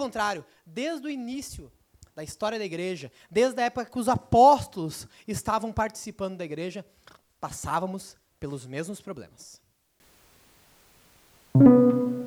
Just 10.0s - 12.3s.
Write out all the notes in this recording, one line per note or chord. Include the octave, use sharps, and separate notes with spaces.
C3
C#4
B3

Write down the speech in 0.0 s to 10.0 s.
contrário, desde o início da história da igreja, desde a época que os apóstolos estavam participando da igreja, passávamos pelos mesmos problemas,